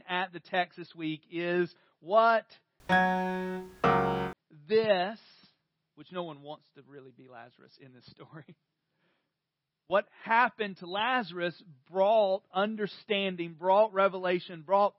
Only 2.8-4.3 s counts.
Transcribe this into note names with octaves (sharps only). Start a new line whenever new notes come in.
F#3 F#4 G#6
C#2 F#3 A#4 D6 E6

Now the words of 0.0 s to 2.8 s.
at the text this week is what